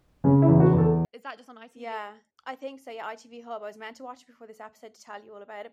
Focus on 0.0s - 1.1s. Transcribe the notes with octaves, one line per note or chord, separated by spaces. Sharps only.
C#3 C#4
E4
E2
F#4
E2
A4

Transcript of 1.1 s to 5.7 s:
Is that just on ITV? Yeah, I think so. Yeah, ITV Hub. I was meant to watch it before this episode to tell you all about it,